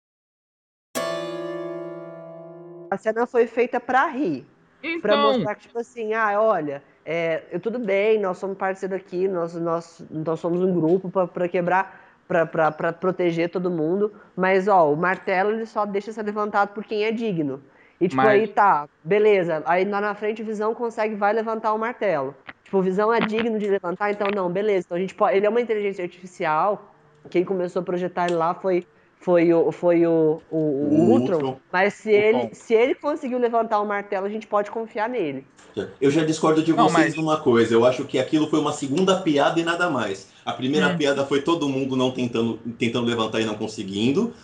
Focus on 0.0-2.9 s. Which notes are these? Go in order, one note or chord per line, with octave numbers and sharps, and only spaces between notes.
E3 F3 F4 C#5 D5